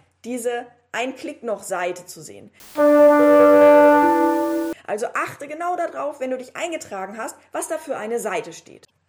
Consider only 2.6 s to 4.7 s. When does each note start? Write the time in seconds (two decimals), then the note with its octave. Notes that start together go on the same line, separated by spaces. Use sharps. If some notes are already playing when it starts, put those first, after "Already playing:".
2.78 D4 D5
2.99 D5
3.09 D4
3.19 B4
3.40 B4
3.61 D5
3.81 B4
4.03 E4